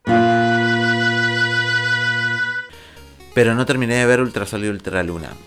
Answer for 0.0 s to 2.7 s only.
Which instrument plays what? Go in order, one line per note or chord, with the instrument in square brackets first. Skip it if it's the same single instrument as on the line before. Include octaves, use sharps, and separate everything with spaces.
[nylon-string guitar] A#2 F4 [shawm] B4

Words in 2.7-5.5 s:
Pero no terminé de ver Ultrasol y Ultraluna.